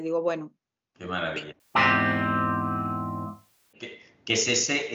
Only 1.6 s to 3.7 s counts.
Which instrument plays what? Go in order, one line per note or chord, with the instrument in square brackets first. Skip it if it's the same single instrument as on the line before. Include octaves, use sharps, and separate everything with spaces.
[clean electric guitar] E2 G#2 C4 G4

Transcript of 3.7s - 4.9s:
¿Qué, es ese,